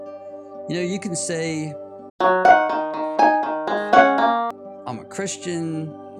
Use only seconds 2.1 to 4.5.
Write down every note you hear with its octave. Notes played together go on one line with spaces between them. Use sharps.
F#3
D#3 F#5
D#3
D#3
D#4 G#5
D#3
G#3
C#4 F#5
A#3